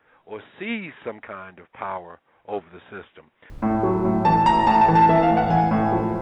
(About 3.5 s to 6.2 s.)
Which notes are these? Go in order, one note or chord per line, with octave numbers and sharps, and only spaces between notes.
A2
F#3
A2
E3 A5
A2 A#5
A2 A5
A5
E3
A5
E3 E5
F5
A2
F#5
E3 G#5
A2
F3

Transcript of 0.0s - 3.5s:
or seize some kind of power over the system.